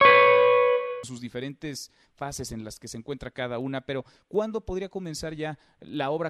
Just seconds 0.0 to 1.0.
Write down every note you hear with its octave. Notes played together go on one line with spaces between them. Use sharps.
B4 C#5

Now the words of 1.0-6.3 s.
sus diferentes fases en las que se encuentra cada una, pero ¿cuándo podría comenzar ya la obra